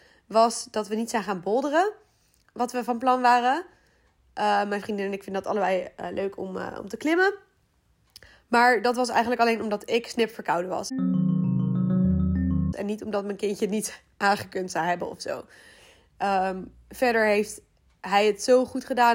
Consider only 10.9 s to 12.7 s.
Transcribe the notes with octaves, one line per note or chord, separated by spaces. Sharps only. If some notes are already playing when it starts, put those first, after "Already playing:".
Already playing: C4
F#3
D#3
D#3
C3
D#3
F#3
F#3
E2
F#3
C4
D#3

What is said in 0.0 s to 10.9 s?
was dat we niet zijn gaan bolderen. Wat we van plan waren. Uh, mijn vriendin en ik vinden dat allebei uh, leuk om, uh, om te klimmen. Maar dat was eigenlijk alleen omdat ik snip verkouden was.